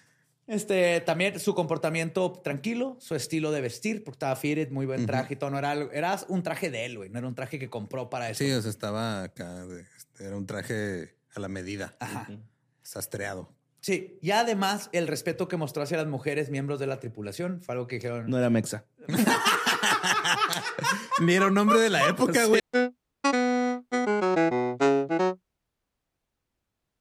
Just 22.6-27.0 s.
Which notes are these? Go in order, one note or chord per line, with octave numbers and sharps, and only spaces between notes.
B3
C#4
B3
B3
G#3
F#3
E3
B2
C#3
E3
F#3